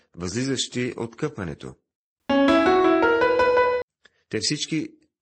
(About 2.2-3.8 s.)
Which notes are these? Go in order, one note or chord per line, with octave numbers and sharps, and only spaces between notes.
C#4
E4
F#4
E4
A#4
B4
B4
B4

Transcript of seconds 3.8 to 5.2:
Те всички